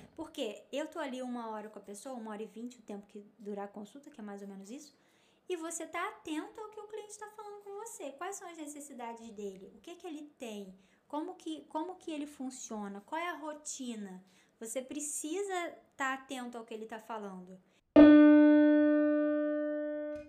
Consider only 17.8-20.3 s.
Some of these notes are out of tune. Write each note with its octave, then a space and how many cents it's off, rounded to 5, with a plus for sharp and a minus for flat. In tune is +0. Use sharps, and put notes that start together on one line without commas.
D4 +30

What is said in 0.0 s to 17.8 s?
Porque eu tô ali uma hora com a pessoa, uma hora e vinte, o tempo que durar a consulta, que é mais ou menos isso, e você tá atento ao que o cliente está falando com você. Quais são as necessidades dele? O que que ele tem? Como que, como que ele funciona? Qual é a rotina? Você precisa estar atento ao que ele está falando.